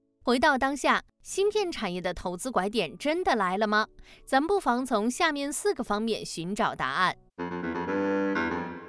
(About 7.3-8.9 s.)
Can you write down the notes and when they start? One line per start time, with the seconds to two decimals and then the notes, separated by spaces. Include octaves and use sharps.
7.38 F2
7.51 F2
7.63 E2
7.74 F2
7.87 G2
8.35 E2
8.50 F2